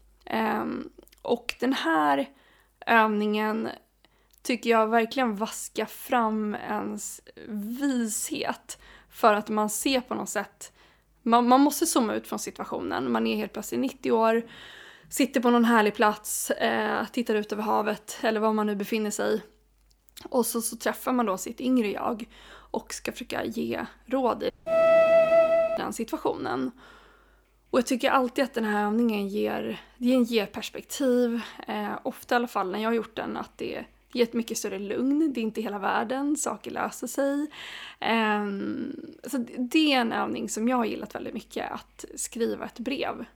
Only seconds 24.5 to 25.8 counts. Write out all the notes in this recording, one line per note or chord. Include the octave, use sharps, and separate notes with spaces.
E5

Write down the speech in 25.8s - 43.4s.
den situationen. Och jag tycker alltid att den här övningen ger, den ger perspektiv, eh, ofta i alla fall när jag har gjort den, att det ger ett mycket större lugn, det är inte hela världen, saker löser sig. Eh, så det är en övning som jag har gillat väldigt mycket, att skriva ett brev